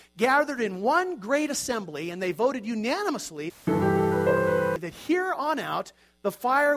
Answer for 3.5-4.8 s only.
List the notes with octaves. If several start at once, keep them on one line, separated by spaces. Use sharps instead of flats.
G2 E3 A4
G4
A4
B4
C5
B4